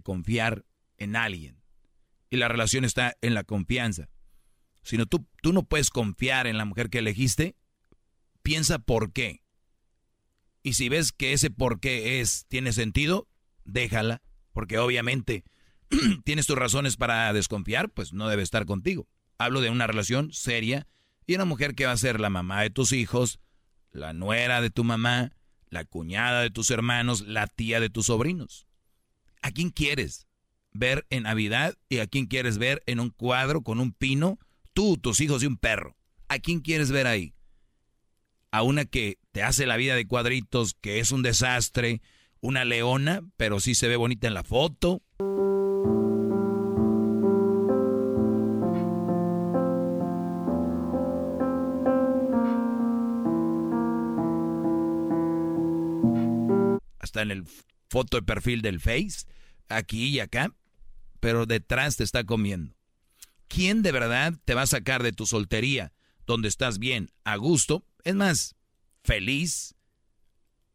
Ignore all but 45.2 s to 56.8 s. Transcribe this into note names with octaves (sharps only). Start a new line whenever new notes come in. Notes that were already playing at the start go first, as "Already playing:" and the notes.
Already playing: G3
G3
A2
G3
A2
G3
C4
A2
F3
F3
C4
F3
E2
C4
C4
C4
A#3
A#3
E3
A#3
E3
E3
E3
E3
A#2
G3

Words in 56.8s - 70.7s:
hasta en el foto de perfil del Face, aquí y acá, pero detrás te está comiendo. ¿Quién de verdad te va a sacar de tu soltería, donde estás bien, a gusto? Es más, feliz.